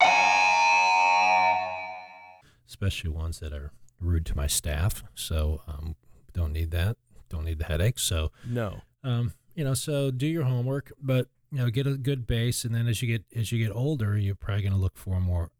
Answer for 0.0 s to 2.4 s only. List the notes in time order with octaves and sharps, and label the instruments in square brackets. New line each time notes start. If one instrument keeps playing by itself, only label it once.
[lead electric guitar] F#5 G#5